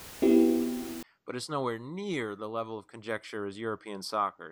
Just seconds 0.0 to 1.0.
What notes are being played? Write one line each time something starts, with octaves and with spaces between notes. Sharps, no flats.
B3 C4 E4 F#4 G4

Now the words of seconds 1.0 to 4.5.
but it's nowhere near the level of conjecture as European soccer.